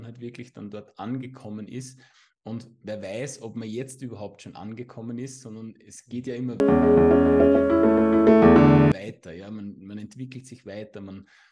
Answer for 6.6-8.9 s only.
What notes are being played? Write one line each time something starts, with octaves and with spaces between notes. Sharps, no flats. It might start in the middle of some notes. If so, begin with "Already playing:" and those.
Already playing: G#3 C#4
E2
G#3
E2
C#4
G#3
C#4
C#4
E4
A3
A3
E4
A3
E2
D3